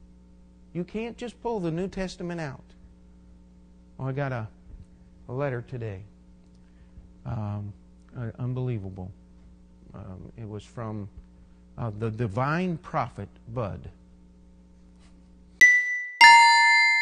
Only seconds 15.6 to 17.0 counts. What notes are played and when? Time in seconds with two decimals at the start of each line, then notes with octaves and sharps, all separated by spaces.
15.61 B6
16.21 A#5 A6 C7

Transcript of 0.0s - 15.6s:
You can't just pull the New Testament out. Oh, I got a, a letter today. Um, uh, unbelievable. Um, it was from uh, the divine prophet Bud.